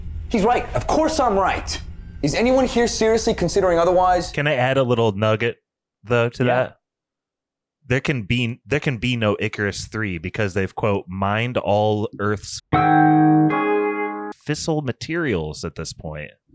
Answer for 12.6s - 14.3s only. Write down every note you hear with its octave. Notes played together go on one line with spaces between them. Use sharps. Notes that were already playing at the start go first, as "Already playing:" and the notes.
G#2 D#3 F#5 G5 E6
G#3 C#4 G#4